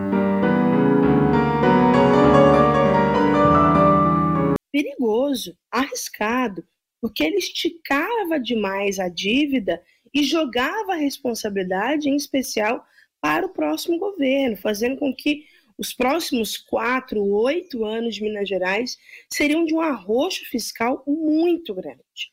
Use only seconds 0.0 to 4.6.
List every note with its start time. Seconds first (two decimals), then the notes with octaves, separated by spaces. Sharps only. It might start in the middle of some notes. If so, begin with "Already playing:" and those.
Already playing: G2
0.12 G3 A#3 A#4
0.43 E3 B3 B4
0.72 C#3
1.03 D2
1.33 A#3 A#4
1.63 F#3 B3 B4
1.94 C#3 C#4 C#5
2.13 D4 D5
2.24 D2
2.33 C#5 C#6
2.54 A#3 D5 D6
2.74 C#5 C#6
2.85 G3
2.94 A#4 A#5
3.14 D3 B4 B5
3.34 D5 D6
3.44 E2
3.54 E5 E6
3.75 G3 D5 D6
4.05 E3
4.35 C#3 C#5 C#6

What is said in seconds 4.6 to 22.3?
perigoso, arriscado, porque ele esticava demais a dívida e jogava a responsabilidade, em especial, para o próximo governo, fazendo com que os próximos quatro, oito anos de Minas Gerais seriam de um arroxo fiscal muito grande.